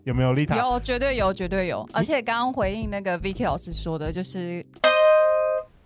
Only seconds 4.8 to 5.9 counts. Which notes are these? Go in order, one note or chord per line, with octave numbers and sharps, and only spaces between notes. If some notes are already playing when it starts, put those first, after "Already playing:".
C5 D#5